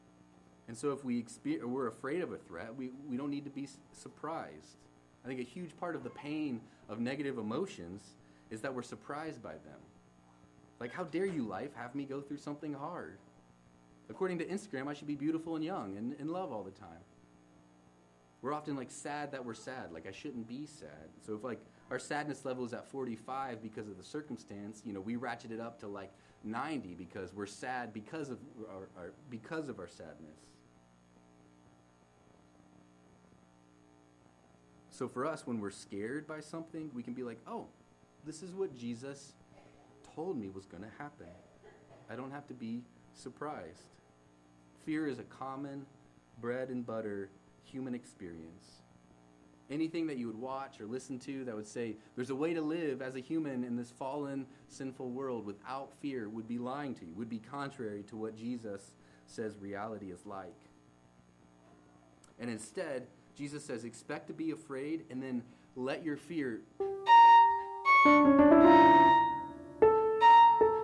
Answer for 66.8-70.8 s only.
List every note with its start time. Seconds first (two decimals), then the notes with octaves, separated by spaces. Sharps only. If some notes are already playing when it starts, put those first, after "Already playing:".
Already playing: G4
67.08 A#5
67.86 C#6
68.05 D4
68.25 C#4
68.39 D4
68.51 E4
68.64 F4 A#5
69.82 A4
70.21 A#5
70.61 A4